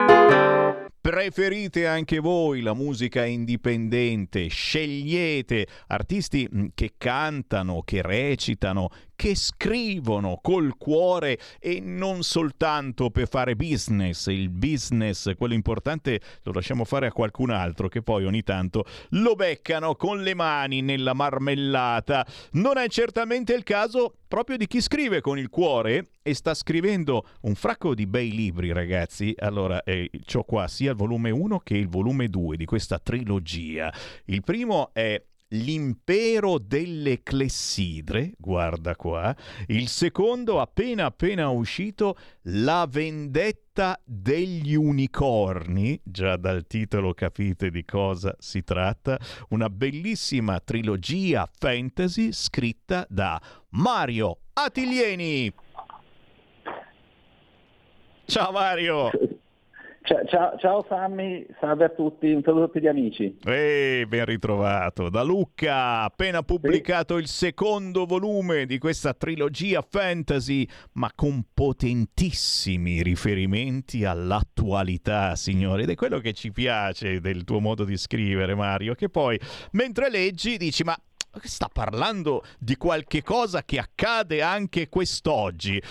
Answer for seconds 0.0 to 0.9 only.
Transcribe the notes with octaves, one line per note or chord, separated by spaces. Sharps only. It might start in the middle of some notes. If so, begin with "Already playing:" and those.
Already playing: G#3 B3
F4 G#4
D3 G3 C4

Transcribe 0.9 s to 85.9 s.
Preferite anche voi la musica indipendente, scegliete artisti che cantano, che recitano, che scrivono col cuore e non soltanto per fare business. Il business, quello importante, lo lasciamo fare a qualcun altro che poi ogni tanto lo beccano con le mani nella marmellata. Non è certamente il caso proprio di chi scrive con il cuore e sta scrivendo un fracco di bei libri, ragazzi. Allora, eh, ho qua sia il volume 1 che il volume 2 di questa trilogia. Il primo è L'impero delle clessidre, guarda qua. Il secondo, appena appena uscito, La vendetta degli unicorni. Già dal titolo capite di cosa si tratta. Una bellissima trilogia fantasy scritta da Mario Attilieni. Ciao Mario! Ciao, ciao, Sammy, salve a tutti, un saluto a tutti gli amici. Ehi, ben ritrovato. Da Lucca, appena pubblicato il secondo volume di questa trilogia fantasy, ma con potentissimi riferimenti all'attualità, signore. Ed è quello che ci piace del tuo modo di scrivere, Mario, che poi mentre leggi dici, ma sta parlando di qualche cosa che accade anche quest'oggi.